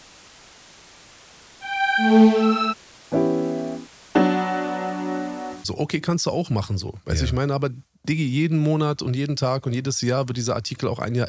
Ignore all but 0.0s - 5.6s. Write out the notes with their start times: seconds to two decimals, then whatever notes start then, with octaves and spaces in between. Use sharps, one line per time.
1.59 G5
1.97 A3
2.32 E6
3.12 E3 B3 C#4 E4 G4
4.15 F#3 B3 D4 F#4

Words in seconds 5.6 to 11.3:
So, okay, kannst du auch machen, so. Weißt du, ja. ich meine, aber Diggi, jeden Monat und jeden Tag und jedes Jahr wird dieser Artikel auch ein Jahr